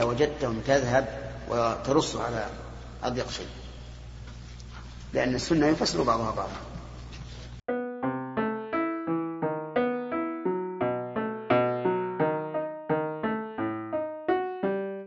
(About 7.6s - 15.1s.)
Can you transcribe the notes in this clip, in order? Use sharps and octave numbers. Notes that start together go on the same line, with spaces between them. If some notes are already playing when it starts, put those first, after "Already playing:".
B3
C3
A3
E4
E3
D#3
B3
E4
F#3
B2
A3
B2
F#3
D#3
D#4
D#3
A3
A2
D#4
F#4
G3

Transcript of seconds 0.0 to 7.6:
وجدتهم تذهب وترص على اضيق شيء لأن السنة يفسر بعضها بعضا.